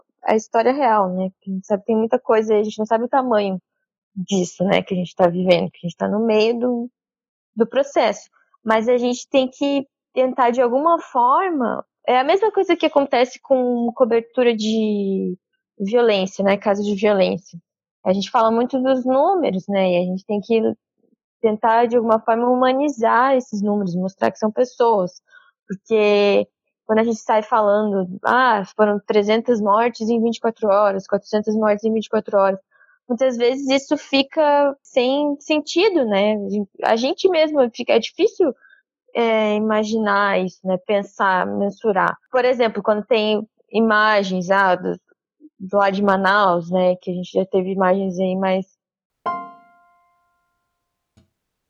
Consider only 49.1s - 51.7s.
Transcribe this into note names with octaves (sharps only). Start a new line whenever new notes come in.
F5 C6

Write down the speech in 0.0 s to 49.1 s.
a história real, né? A gente sabe que tem muita coisa, a gente não sabe o tamanho disso, né? Que a gente está vivendo, que a gente está no meio do, do processo. Mas a gente tem que tentar, de alguma forma, é a mesma coisa que acontece com cobertura de violência, né? Casos de violência. A gente fala muito dos números, né? E a gente tem que tentar, de alguma forma, humanizar esses números, mostrar que são pessoas. Porque quando a gente sai falando, ah, foram 300 mortes em 24 horas, 400 mortes em 24 horas, muitas vezes isso fica sem sentido, né? A gente mesmo fica, é difícil é, imaginar isso, né? Pensar, mensurar. Por exemplo, quando tem imagens ah, do, do lado de Manaus, né? Que a gente já teve imagens aí mais